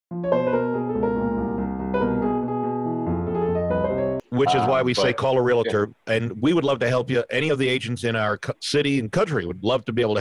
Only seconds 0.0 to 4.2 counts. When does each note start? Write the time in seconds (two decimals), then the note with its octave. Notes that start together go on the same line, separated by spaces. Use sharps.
0.11 F3
0.24 C#5
0.32 B2 C5
0.47 B4
0.53 B2 A#4
0.74 B2 G#4
0.89 A4
0.95 C#2
1.03 A#4
1.16 A#2
1.37 C2
1.58 C2
1.79 C2
1.94 B4
2.00 B2 A#4
2.22 B2 G#4
2.43 B2
2.48 G#4
2.63 B2
2.85 E3
3.06 F2
3.27 F2 A4
3.35 G#4
3.41 A4
3.48 F2
3.55 D#5
3.69 C2 B4
3.84 C5
3.90 C3
3.98 C#5